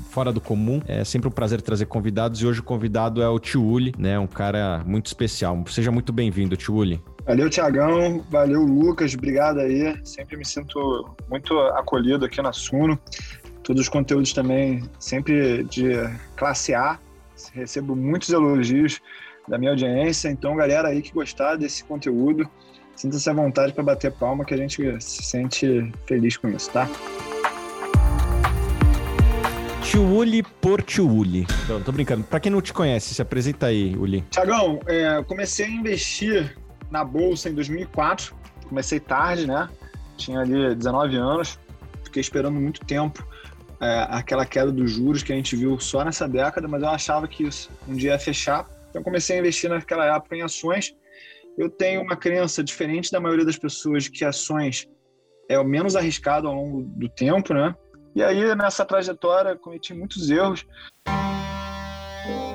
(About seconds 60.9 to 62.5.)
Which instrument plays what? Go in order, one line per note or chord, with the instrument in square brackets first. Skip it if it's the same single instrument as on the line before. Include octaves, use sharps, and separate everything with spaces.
[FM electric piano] D#2 [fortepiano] G3 [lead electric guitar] D5 G5 [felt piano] C6 D7
[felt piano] G#3 C4